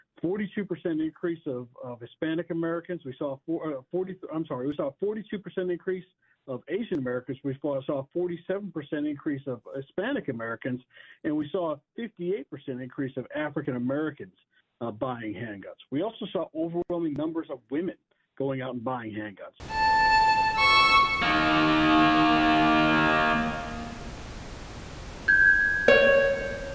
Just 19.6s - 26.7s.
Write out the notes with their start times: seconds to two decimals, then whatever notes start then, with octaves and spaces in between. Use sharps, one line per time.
19.72 A5
20.57 C#6 E6
21.22 D#3 A#3
25.28 G6 G#6
25.88 C#5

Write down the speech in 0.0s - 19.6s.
42% increase of, of Hispanic Americans. We saw four, uh, 40. I'm sorry, we saw a 42% increase of Asian Americans. We saw a 47% increase of Hispanic Americans, and we saw a 58% increase of African Americans uh, buying handguns. We also saw overwhelming numbers of women going out and buying handguns.